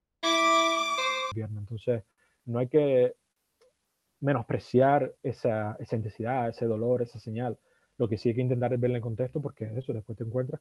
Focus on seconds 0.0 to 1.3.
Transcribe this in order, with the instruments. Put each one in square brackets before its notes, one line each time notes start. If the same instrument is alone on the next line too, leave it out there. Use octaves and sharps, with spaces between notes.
[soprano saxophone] E4 [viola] D6
[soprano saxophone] C5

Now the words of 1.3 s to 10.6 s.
pierna. Entonces, no hay que menospreciar esa, esa intensidad, ese dolor, esa señal. Lo que sí hay que intentar es verla en contexto porque eso, después te encuentras